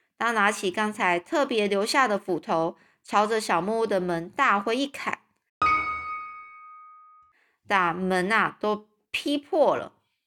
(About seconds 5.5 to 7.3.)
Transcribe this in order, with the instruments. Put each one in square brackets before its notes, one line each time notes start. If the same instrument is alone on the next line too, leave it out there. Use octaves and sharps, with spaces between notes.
[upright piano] D#6 C#7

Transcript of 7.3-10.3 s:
把门呐都劈破了。